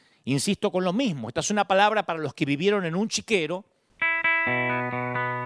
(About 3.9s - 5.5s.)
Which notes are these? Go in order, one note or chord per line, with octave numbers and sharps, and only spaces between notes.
E4
E4
B2
B3
B2
B3